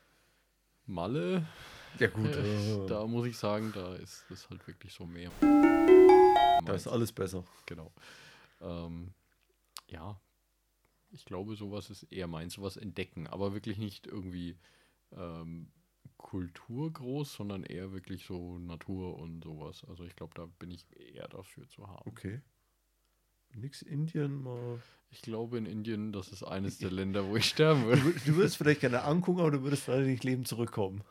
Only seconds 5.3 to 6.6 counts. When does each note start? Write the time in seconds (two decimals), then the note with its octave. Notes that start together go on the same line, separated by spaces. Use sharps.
5.42 D4
5.63 E4
5.88 F#4
6.09 G#5
6.36 F5